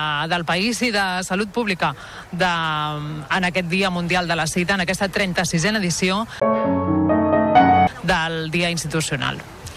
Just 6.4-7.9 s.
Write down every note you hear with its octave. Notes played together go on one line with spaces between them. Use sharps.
A3 C#5
F#2
D#3
A3 D#5
A3 D#5
F#2 F#5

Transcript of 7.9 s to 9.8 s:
del Dia Institucional.